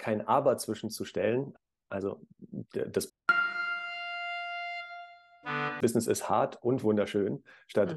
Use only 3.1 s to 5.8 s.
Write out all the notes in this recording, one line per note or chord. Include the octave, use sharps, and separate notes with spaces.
F5 F6
D3 B3